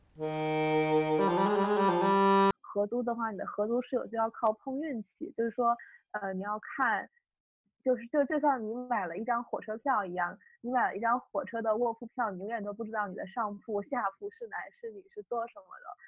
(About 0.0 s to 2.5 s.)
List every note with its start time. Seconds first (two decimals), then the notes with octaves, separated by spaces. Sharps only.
0.18 D#3
1.19 G3
1.28 F3
1.38 G3
1.46 G#3
1.56 G3
1.65 G#3
1.77 G3
1.89 F3
2.02 G3